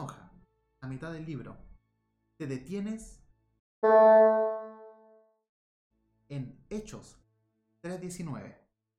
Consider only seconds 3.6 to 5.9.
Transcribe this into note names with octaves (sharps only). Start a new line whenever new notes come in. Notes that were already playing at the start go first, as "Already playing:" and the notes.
A3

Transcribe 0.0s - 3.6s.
hoja, a mitad del libro. Te detienes